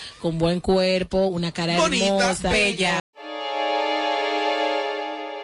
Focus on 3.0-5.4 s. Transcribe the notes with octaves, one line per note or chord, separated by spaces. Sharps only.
D#4 G#4 A4 C#5 D5 F5